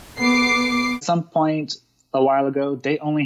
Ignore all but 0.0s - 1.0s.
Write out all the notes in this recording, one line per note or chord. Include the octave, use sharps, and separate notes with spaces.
B3 D6 C7